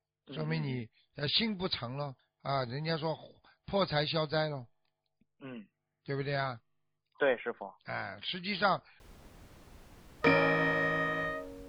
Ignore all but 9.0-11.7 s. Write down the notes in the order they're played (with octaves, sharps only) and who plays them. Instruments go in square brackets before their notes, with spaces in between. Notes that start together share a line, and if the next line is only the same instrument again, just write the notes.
[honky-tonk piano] A1 D7 [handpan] C#4 A#4 [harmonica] D#5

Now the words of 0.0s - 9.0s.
说明你呃心不诚了啊。人家说破财消灾了，嗯对不对啊？对师傅哎，实际上